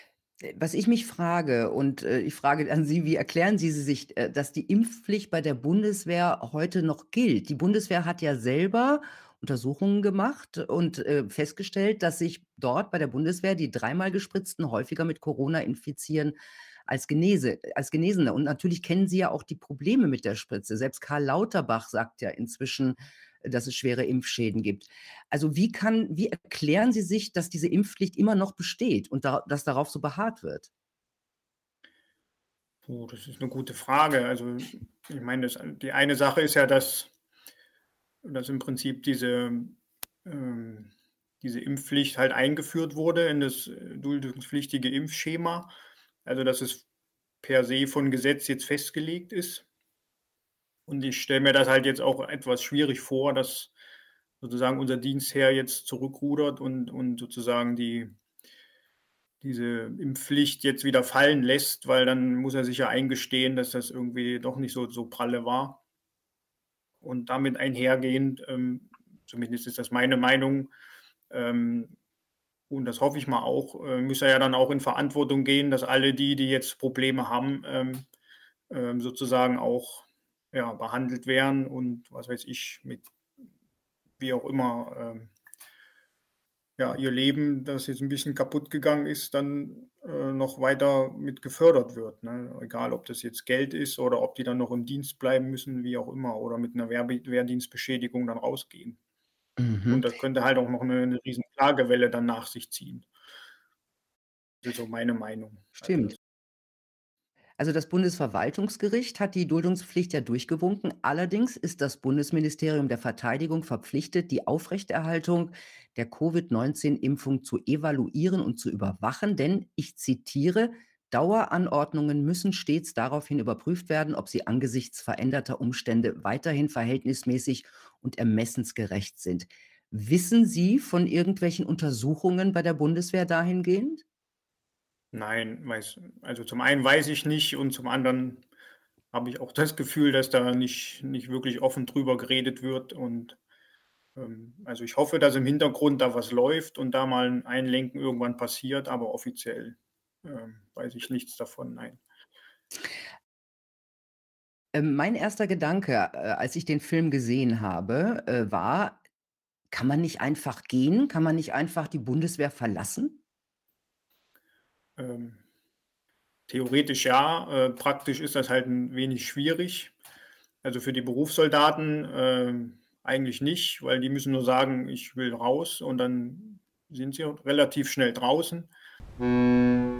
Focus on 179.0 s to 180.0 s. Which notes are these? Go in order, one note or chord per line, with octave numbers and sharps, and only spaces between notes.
B2